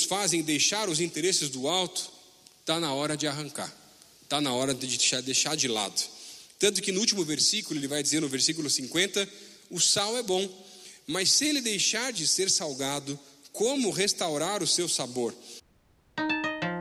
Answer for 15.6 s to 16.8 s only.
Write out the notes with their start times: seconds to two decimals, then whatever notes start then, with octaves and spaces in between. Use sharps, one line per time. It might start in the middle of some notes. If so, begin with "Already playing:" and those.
16.18 D#4
16.29 A5
16.44 D#5
16.62 F3